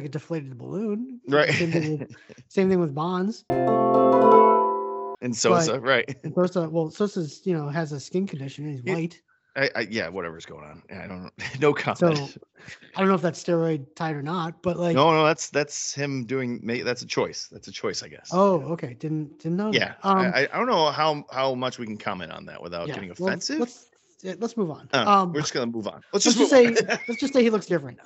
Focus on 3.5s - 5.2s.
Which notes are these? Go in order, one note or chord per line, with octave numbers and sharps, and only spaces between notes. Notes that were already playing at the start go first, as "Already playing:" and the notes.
Already playing: C3 F4
A3
A3 C4
B4
A3
A4